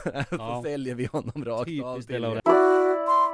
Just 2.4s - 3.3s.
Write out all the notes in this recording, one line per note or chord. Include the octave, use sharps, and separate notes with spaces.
E4 F#4 D5
C6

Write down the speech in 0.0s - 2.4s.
Så Ja. säljer vi honom rakt av Typiskt